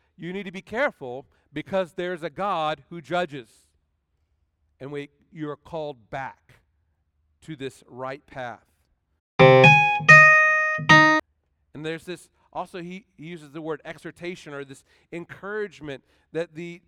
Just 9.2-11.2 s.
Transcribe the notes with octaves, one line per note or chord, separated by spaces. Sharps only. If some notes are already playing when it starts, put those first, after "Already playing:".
C3
G#5
D#5
D#4